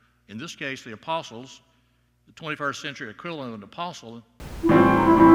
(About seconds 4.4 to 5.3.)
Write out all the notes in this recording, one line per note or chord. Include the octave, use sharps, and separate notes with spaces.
E4
A2 E3 G3 C4 F4
D#4
E4
A2 E3 G3 C4 E4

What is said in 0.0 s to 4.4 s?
in this case the apostles, the 21st century equivalent of an apostle,